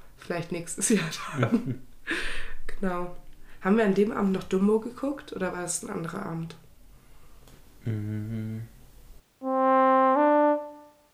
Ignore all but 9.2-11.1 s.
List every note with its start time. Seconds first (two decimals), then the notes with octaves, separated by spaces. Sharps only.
9.44 C4
10.16 D4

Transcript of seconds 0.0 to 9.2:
vielleicht nächstes Jahr dann. genau. Haben wir an dem Abend noch Dumbo geguckt oder war es ein anderer Abend? Mhm.